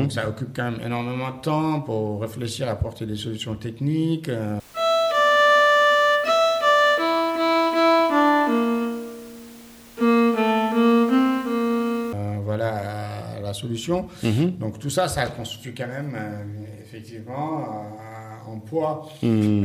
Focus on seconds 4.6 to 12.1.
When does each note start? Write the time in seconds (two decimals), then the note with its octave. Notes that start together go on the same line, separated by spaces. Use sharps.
4.76 E5
5.13 D5
6.25 E5
6.63 D5
6.99 E4
7.37 E4
7.75 E4
8.12 D4
8.49 A#3
9.98 A#3
10.35 A3
10.73 A#3
11.10 C4
11.48 A#3